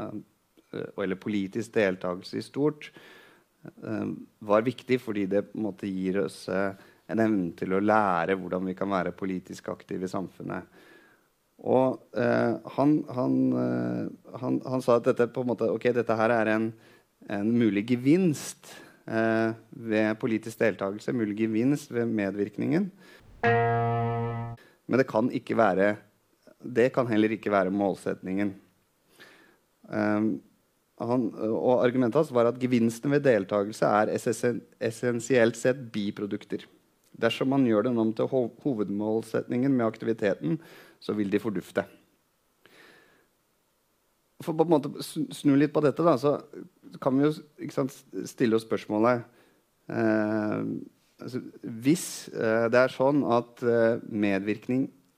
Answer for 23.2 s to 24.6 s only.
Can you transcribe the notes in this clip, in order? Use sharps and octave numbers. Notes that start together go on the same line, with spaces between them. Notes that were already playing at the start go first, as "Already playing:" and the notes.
A#2 A#3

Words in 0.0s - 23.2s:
eller politisk deltakelse i stort var viktig fordi det på en måte gir oss en evne til å lære hvordan vi kan være politisk aktive i samfunnet. Og han, han, han, han, sa at dette, på en måte, okay, dette her er en, en mulig gevinst ved politisk deltakelse, mulig gevinst ved medvirkningen.